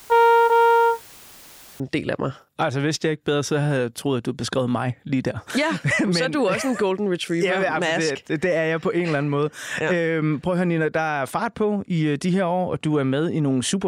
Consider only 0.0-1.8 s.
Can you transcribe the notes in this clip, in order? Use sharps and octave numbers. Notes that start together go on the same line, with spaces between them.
A#4
A#4